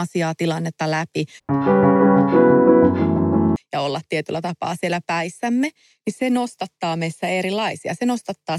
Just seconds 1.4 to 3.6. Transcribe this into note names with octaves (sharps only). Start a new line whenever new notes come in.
C#3
G3 C#4 G4 B4
C#3
G3 C#4 G4 B4
C#3
F#3 B3 E4 B4
C#3
F#3 B3 E4 B4
F#2
E3 A3
F#2
E3 A3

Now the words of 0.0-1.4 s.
asiaa, tilannetta läpi